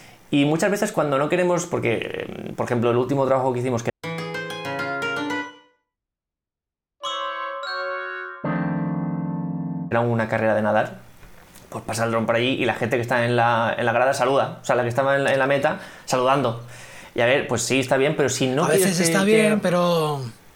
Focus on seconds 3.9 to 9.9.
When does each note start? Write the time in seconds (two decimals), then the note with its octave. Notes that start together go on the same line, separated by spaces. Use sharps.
4.03 E3
4.18 G#4
4.34 C5
4.50 G#5
4.65 C#3
4.79 F4
5.02 A#4
5.16 D4
5.30 B4
7.04 E4 C5 C#5 C6 D6 E6
7.63 F#4 C#5 F6 G6
8.44 F2 D#3 A3 C4 D4